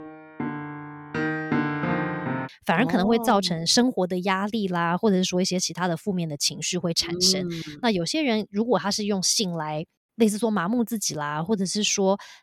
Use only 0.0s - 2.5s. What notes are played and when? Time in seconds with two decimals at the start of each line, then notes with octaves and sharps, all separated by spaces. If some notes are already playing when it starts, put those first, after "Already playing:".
Already playing: D#3
0.40 D3
1.14 D#3
1.52 D3
1.83 F3
1.89 D#3
2.26 C3